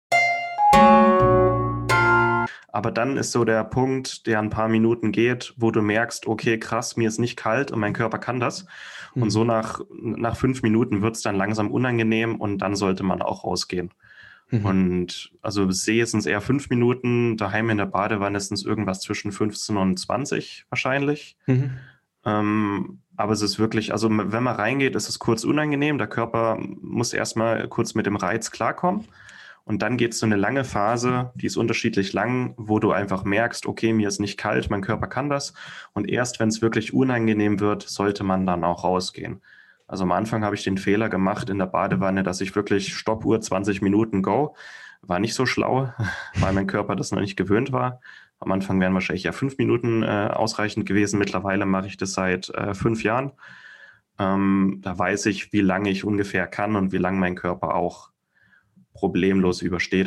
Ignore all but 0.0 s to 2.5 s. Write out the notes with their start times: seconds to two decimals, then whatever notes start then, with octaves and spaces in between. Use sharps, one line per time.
0.12 F5
0.58 G#5
0.73 F#3 G#3 A3 C#6
1.20 A#1
1.89 A#2 F4 A5 C6 F6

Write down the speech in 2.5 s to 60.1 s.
Aber dann ist so der Punkt, der ein paar Minuten geht, wo du merkst, okay, krass, mir ist nicht kalt und mein Körper kann das. Mhm. Und so nach, nach fünf Minuten wird es dann langsam unangenehm und dann sollte man auch rausgehen. Mhm. Und also sehe sind es eher fünf Minuten, daheim in der Badewanne sind es irgendwas zwischen 15 und 20 wahrscheinlich. Mhm. Ähm, Aber es ist wirklich, also wenn man reingeht, ist es kurz unangenehm. Der Körper muss erstmal kurz mit dem Reiz klarkommen. Und dann geht es so eine lange Phase, die ist unterschiedlich lang, wo du einfach merkst, okay, mir ist nicht kalt, mein Körper kann das. Und erst wenn es wirklich unangenehm wird, sollte man dann auch rausgehen. Also am Anfang habe ich den Fehler gemacht in der Badewanne, dass ich wirklich Stoppuhr 20 Minuten go. War nicht so schlau, weil mein Körper das noch nicht gewöhnt war. Am Anfang wären wahrscheinlich ja fünf Minuten äh, ausreichend gewesen. Mittlerweile mache ich das seit äh, fünf Jahren. Ähm, da weiß ich, wie lange ich ungefähr kann und wie lange mein Körper auch problemlos übersteht.